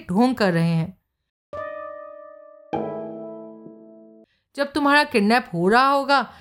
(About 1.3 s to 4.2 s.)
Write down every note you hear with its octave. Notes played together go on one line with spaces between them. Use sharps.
D5 D#5
G#1 A3 E4 G5 G#5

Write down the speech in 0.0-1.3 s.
ढोंग कर रहे हैं।